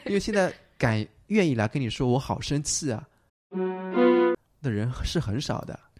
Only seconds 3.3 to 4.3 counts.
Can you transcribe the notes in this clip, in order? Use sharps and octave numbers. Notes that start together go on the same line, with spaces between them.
F#3
B3 F4